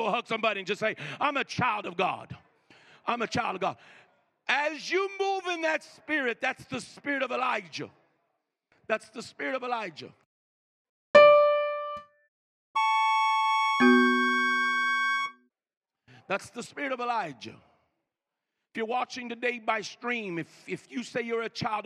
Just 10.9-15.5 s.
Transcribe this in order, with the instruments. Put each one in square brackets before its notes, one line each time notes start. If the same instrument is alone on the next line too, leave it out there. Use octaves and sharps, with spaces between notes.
[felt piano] D5
[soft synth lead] A5 [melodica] C#6
[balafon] B3 F#4 [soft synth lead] G6